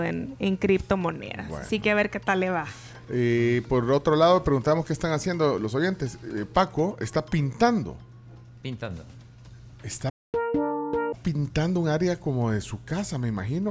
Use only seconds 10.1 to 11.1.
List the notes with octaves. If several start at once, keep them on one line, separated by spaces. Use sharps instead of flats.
A#4
D4
A#4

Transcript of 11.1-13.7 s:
pintando un área como de su casa, me imagino,